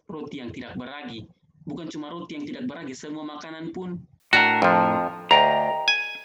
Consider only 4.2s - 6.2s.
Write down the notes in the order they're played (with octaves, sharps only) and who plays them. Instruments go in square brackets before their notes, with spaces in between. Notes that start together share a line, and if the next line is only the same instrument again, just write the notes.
[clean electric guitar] A2 D4 A#4 [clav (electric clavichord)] F#4
[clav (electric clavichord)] F2 F3
[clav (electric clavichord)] D2 [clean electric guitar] D#5 G5 A#5
[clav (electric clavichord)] G#5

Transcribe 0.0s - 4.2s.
roti yang tidak beragi. Bukan cuma roti yang tidak beragi, semua makanan pun